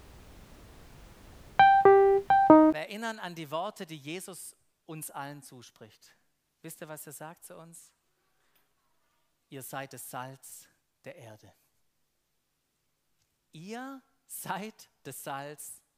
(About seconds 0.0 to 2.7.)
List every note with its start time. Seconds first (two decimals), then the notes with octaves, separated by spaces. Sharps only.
1.59 G5
1.85 G4
2.30 G5
2.50 D#4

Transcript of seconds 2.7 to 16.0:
erinnern an die Worte, die Jesus uns allen zuspricht. Wisst ihr, was er sagt zu uns? Ihr seid das Salz der Erde. Ihr seid das Salz